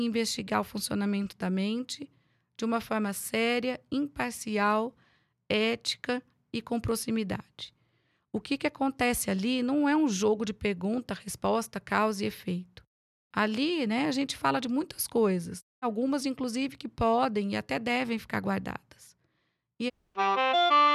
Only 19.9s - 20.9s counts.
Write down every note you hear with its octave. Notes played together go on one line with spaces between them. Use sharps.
G3 G4
C4 C5
F4 F5
D4 D5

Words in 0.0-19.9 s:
investigar o funcionamento da mente de uma forma séria, imparcial, ética e com proximidade. O que, que acontece ali não é um jogo de pergunta, resposta, causa e efeito. Ali, né, a gente fala de muitas coisas, algumas inclusive que podem e até devem ficar guardadas. E